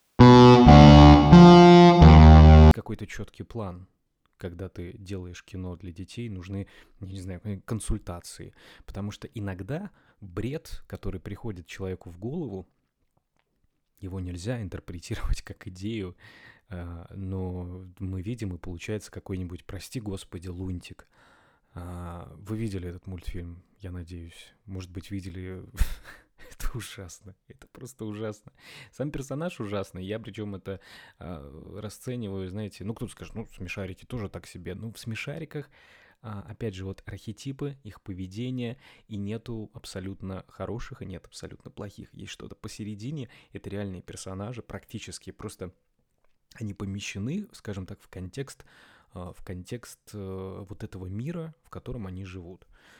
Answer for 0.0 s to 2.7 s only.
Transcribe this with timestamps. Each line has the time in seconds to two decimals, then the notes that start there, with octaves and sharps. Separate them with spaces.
0.20 B2
0.67 D2
1.32 F3
2.02 D#2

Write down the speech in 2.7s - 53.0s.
какой-то четкий план, когда ты делаешь кино для детей, нужны, не знаю, консультации. Потому что иногда бред, который приходит человеку в голову, его нельзя интерпретировать как идею, а, но мы видим, и получается какой-нибудь, прости господи, лунтик. А, вы видели этот мультфильм, я надеюсь. Может быть, видели Это ужасно. Это просто ужасно. Сам персонаж ужасный. Я причем это э, расцениваю, знаете, ну кто-то скажет, ну смешарики тоже так себе. Ну в смешариках, э, опять же, вот архетипы, их поведение, и нету абсолютно хороших, и нет абсолютно плохих. Есть что-то посередине. Это реальные персонажи, практически просто они помещены, скажем так, в контекст, э, в контекст э, вот этого мира, в котором они живут.